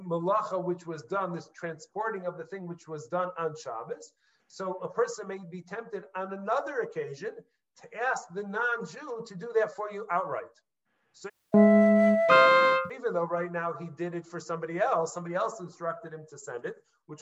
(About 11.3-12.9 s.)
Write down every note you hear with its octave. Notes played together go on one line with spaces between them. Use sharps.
G#3 E5
C5 D#6 F6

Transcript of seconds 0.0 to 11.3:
malacha which was done, this transporting of the thing which was done on Shabbos, so a person may be tempted on another occasion to ask the non-Jew to do that for you outright. So